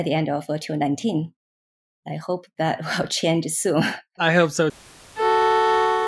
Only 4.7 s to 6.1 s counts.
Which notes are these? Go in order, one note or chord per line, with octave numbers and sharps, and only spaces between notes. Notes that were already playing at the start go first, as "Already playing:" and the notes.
F#4 A4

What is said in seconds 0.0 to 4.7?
the end of uh, 2019. I hope that will change soon. I hope so